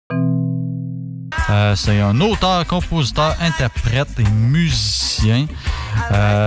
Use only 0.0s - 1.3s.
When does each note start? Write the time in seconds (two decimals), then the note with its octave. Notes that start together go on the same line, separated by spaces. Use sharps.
0.10 B2 E3 C4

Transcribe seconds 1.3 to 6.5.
C'est un auteur, compositeur, interprète et musicien.